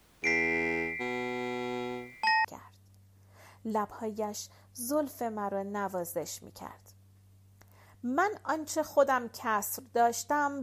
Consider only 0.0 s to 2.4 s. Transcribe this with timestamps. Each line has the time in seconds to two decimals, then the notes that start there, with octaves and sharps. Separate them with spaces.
0.24 E2 B6 C7 D7
1.00 B2
2.23 A5 A#6